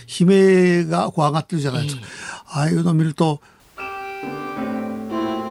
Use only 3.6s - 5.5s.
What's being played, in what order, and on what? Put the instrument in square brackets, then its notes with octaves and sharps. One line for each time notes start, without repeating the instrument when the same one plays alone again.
[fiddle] G4 [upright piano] F6 E7
[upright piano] D3 B3
[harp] A2 B4 [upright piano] C4 D4
[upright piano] A#2 F#4 [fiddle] C4 [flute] E4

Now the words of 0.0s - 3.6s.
悲鳴がこう上がってるじゃないですか。ああいうのを見ると、